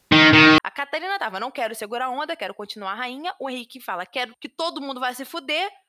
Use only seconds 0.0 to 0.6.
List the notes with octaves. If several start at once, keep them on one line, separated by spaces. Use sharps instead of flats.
D#3
D#3